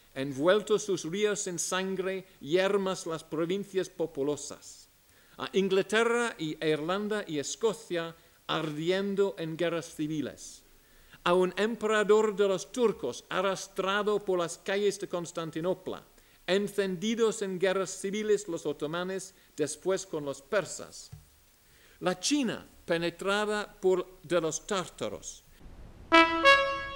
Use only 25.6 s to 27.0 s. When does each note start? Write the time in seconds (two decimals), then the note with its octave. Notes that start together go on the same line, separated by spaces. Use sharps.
26.12 E4
26.44 C#5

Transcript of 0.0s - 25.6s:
envueltos sus ríos en sangre, yermas las provincias populosas. A Inglaterra y Irlanda y Escocia ardiendo en guerras civiles. A un emperador de los turcos arrastrado por las calles de Constantinopla, encendidos en guerras civiles los otomanes, después con los persas. La China penetrada por de los tártaros,